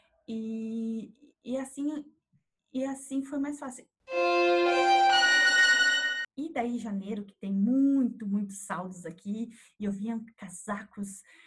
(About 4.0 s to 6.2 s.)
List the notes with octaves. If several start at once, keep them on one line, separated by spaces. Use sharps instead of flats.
F4 C5
G5
F#6 A#6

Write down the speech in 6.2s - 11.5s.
E daí, janeiro, que tem muito, muitos saldos aqui, e eu vinha casacos